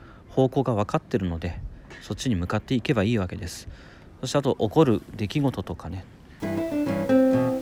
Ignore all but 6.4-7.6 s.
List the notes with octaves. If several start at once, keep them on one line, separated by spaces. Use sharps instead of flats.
G2 E3 E4
E4
D4
G2 E3 C#4
C4
E2 B2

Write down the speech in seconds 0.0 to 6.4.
方向が分かってるのでそっちに向かっていけばいいわけです。そしてあと起こる出来事とかね